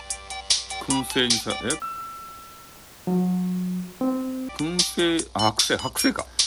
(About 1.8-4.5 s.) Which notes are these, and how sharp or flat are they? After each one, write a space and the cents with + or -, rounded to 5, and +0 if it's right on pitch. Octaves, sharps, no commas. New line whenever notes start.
E6 +25
F#3 -35
C4 -15